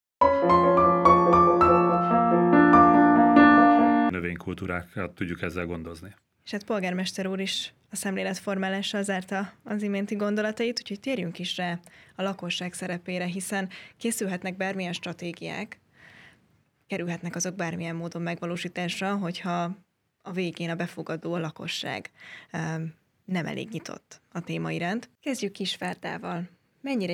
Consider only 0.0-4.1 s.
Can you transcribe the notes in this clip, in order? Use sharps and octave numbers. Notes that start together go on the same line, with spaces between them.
C#4 B5
F3
C6
C#4
D6
F3
F3 C#6
F3
D6
F3
E6
F3
F3
A#3
F3
D4
A#3 D6
D4
A#3
D4
A#3
A#3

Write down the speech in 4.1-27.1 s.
növénykultúrákat tudjuk ezzel gondozni. És hát polgármester úr is a szemléletformálással zárta az iménti gondolatait, úgyhogy térjünk is rá a lakosság szerepére, hiszen készülhetnek bármilyen stratégiák, kerülhetnek azok bármilyen módon megvalósításra, hogyha a végén a befogadó a lakosság nem elég nyitott a téma iránt. Kezdjük Kisvárdával. Mennyire